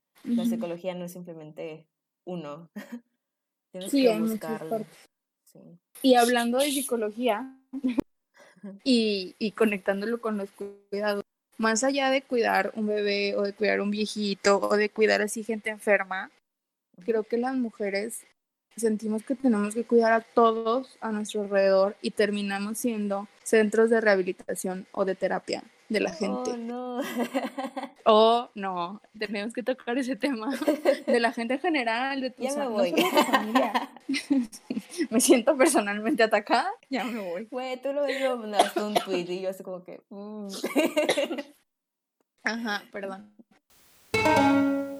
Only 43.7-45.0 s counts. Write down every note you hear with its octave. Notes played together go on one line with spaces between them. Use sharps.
A4
D#4
C#4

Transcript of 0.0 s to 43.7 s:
la psicología no es simplemente uno. tienes que buscarlo. Sí. Y hablando de psicología y, y conectándolo con los cuidados, más allá de cuidar un bebé o de cuidar un viejito o de cuidar así gente enferma, creo que las mujeres sentimos que tenemos que cuidar a todos a nuestro alrededor y terminamos siendo centros de rehabilitación o de terapia de la gente. Oh, no. oh, no, tenemos que tocar ese tema de la gente en general, de tu ya me voy. familia. me siento personalmente atacada, ya me voy. Güey, tú lo ves, mandaste un tweet y yo así como que... Mm. Aja, perdón